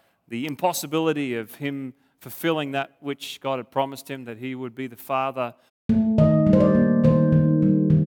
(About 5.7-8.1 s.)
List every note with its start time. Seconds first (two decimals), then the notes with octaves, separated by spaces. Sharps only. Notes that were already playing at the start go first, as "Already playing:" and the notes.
5.89 A3
6.18 D#3 D#5
6.47 G3
6.53 C5
6.60 D5
6.75 A#3
7.04 D#3 C5
7.32 D#3
7.62 G3
7.90 D#3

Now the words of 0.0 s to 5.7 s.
the impossibility of him fulfilling that which God had promised him, that he would be the father